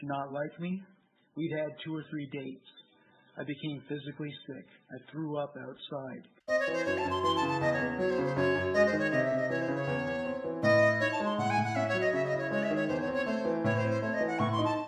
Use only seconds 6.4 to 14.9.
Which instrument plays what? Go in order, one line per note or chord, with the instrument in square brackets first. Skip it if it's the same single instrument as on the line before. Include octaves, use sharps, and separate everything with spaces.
[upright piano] C4 [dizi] D#5
[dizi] C#5
[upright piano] E3
[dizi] C5
[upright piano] F#2 [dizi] C#5
[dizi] A5
[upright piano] F#2
[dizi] C6
[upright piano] E3 [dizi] C6
[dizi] A5
[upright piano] C#3
[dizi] A5
[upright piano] E2 [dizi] D#5
[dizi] C#5
[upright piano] E2
[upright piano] F#3 [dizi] C#5
[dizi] C5
[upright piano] C#3
[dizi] C5
[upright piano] F#2 [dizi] C#5
[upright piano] F#2
[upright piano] G#3 [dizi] D#5
[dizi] C5
[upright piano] D#3
[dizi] C#5
[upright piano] C3 [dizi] D#5
[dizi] E5
[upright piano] C3
[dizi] D#5
[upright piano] E3 [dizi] C#5
[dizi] C5
[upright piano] C#3
[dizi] C#5
[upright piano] E2
E2
C4
E3
[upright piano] A2 [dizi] D#5
[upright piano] E4
[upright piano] D#4 [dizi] C#5
[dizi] A5
[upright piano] G#3
[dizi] C6
[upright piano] A2 [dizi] F#5
[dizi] G#5
[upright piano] A2
[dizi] F#5
[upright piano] C#4 [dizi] E5
[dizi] C#5
[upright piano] F#3
[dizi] D#5
[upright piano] C#3 [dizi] E5
[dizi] D#5
[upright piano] E4
[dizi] C#5
[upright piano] G#3 [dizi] C#5
[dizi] E5
[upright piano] D#3
[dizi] C#5
[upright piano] E2 [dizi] C5
[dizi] C#5
[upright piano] C4
[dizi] C#5
[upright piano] A3 [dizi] C5
[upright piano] E3
[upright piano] A2 [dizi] C#5
[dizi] C5
[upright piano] C4
[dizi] C5
[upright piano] A3 [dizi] C#5
[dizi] D#5
[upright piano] E3
[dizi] F#5
[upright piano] A2 [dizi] C#6
[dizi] C6
[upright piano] D#4
[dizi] A5